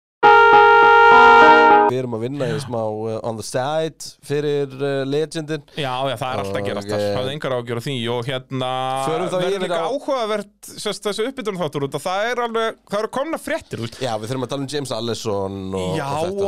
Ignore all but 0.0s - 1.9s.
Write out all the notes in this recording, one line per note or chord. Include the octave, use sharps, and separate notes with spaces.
G#4 A#4
G#4
G#4
B3
D#4
G#4